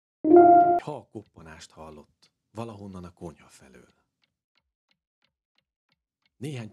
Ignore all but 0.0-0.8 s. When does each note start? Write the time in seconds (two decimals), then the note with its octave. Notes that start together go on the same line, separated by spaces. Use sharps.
0.25 D#4
0.30 F4
0.36 F5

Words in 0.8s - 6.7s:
hal koppanást hallott, valahonnan a konyha felől. Néhány